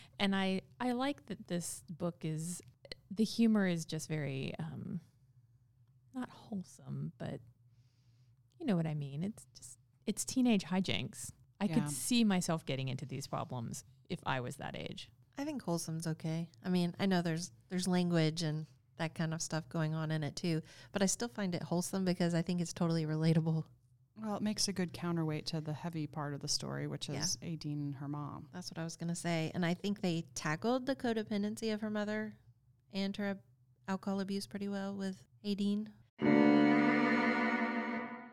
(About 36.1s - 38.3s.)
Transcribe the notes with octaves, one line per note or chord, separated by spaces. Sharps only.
D2 D3 A#3 B3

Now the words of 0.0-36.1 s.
And I I like that this book is the humor is just very um, not wholesome, but you know what I mean. It's just it's teenage hijinks. I Yeah. could see myself getting into these problems if I was that age. I think wholesome's okay. I mean, I know there's there's language and that kind of stuff going on in it too, but I still find it wholesome because I think it's totally relatable. Well, it makes a good counterweight to the heavy part of the story, which is Aideen and her mom. That's what I was gonna say, and I think they tackled the codependency of her mother and her alcohol abuse pretty well with Aideen.